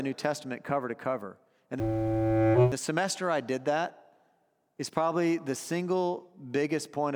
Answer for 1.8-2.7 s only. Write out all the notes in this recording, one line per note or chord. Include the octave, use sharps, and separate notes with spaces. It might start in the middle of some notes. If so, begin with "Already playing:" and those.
Already playing: A2
B2